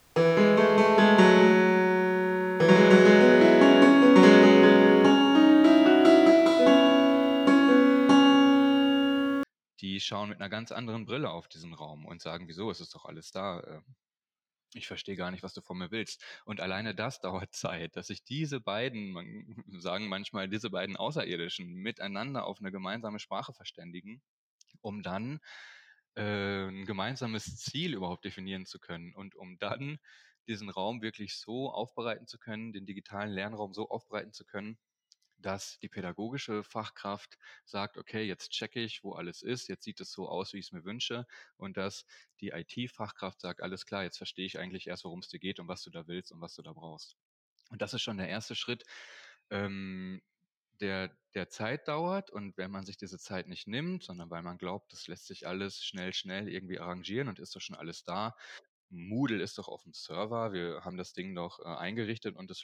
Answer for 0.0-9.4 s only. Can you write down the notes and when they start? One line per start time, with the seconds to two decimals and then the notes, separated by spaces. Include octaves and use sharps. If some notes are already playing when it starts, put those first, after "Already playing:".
0.16 E3
0.37 G#3
0.57 A3
0.78 A3
0.98 G#3
1.18 F#3
2.60 E3
2.68 F#3
2.76 G#3
2.90 F#3
3.05 G#3
3.20 B3
3.41 E4
3.61 C#4
3.82 C#4
4.02 B3
4.16 F#3
4.23 G#3
4.43 G#3
4.63 G#3
5.04 C#4
5.35 D#4
5.64 E4
5.86 F#4
6.05 E4
6.26 E4
6.46 E4
6.59 B3
6.66 C#4
7.47 C#4
7.68 B3
8.09 C#4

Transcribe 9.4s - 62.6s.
Die schauen mit einer ganz anderen Brille auf diesen Raum und sagen, wieso, es ist doch alles da. Äh, ich verstehe gar nicht, was du von mir willst. Und alleine das dauert Zeit, dass sich diese beiden, man sagen manchmal diese beiden Außerirdischen, miteinander auf eine gemeinsame Sprache verständigen, um dann äh, ein gemeinsames Ziel überhaupt definieren zu können und um dann diesen Raum wirklich so aufbereiten zu können, den digitalen Lernraum so aufbereiten zu können, dass die pädagogische Fachkraft sagt, okay, jetzt checke ich, wo alles ist, jetzt sieht es so aus, wie ich es mir wünsche, und dass die IT-Fachkraft sagt, alles klar, jetzt verstehe ich eigentlich erst, worum es dir geht und was du da willst und was du da brauchst. Und das ist schon der erste Schritt, ähm, der, der Zeit dauert und wenn man sich diese Zeit nicht nimmt, sondern weil man glaubt, das lässt sich alles schnell, schnell irgendwie arrangieren und ist doch schon alles da. Moodle ist doch auf dem Server, wir haben das Ding doch äh, eingerichtet und es